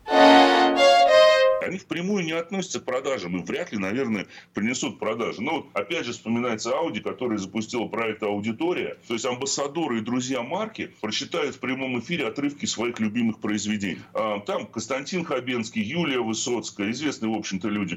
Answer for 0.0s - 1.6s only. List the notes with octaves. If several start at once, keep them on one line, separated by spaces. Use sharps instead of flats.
A#3 C#4 F4 A4 D#5 F#5
C#5 F5
C5 D#5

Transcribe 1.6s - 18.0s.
Они впрямую не относятся к продажам и вряд ли, наверное, принесут продажи. Но вот, опять же вспоминается Audi, который запустил проект «Аудитория». То есть амбассадоры и друзья марки прочитают в прямом эфире отрывки своих любимых произведений. А, там Константин Хабенский, Юлия Высоцкая, известные, в общем-то, люди.